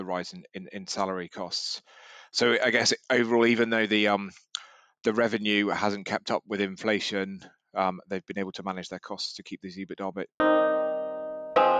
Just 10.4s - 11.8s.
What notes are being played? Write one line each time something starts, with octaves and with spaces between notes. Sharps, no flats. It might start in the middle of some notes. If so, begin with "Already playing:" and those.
Already playing: D#3 G3 C4 D#4
F3 G#3 C4